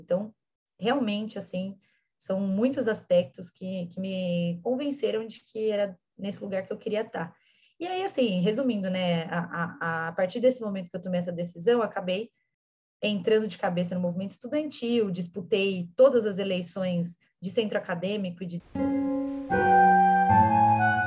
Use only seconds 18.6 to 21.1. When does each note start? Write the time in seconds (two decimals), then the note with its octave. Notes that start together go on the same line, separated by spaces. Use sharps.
18.75 C#4 C5
19.50 F#3 F#4 B4 G5
20.29 A2 A5
20.48 G#5
20.78 F#5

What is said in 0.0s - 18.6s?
Então, realmente, assim, são muitos aspectos que, que me convenceram de que era nesse lugar que eu queria estar. E aí, assim, resumindo, né, a, a, a partir desse momento que eu tomei essa decisão, acabei entrando de cabeça no movimento estudantil, disputei todas as eleições de centro acadêmico e de